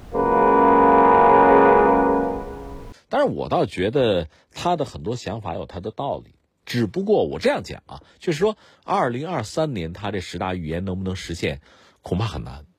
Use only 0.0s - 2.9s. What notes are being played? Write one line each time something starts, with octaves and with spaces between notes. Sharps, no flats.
C#2 C#3 F#3 G#3 A#3 B4